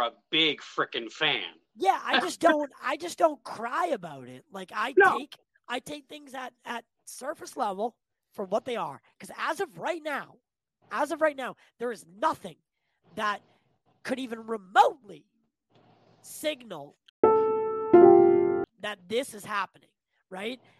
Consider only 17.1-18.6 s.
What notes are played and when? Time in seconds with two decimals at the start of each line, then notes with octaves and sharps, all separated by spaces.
17.23 A4
17.93 F4
18.02 G4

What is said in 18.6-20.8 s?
that this is happening, right?